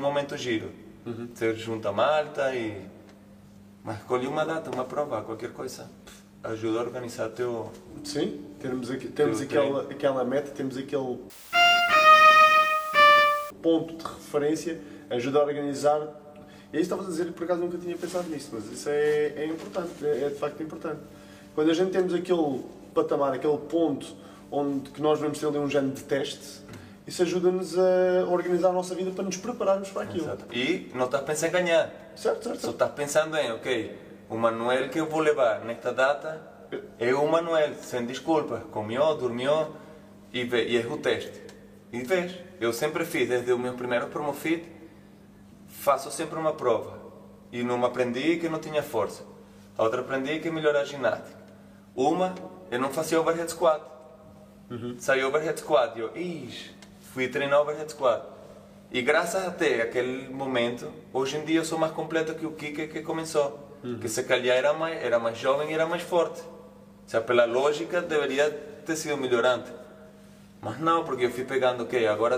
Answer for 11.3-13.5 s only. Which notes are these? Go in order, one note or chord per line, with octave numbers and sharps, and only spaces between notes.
F5
D#5
D5